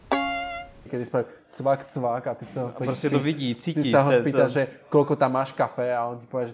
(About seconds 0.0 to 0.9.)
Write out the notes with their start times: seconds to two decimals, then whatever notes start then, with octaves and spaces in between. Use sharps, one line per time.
0.12 C#4 C#5 F5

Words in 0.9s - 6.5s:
kedy spravil cvak, cvak a ty sa ho a proste to vidí, cíti. Ty sa ho spýta, to... že koľko tam máš kafe a on ti povie, že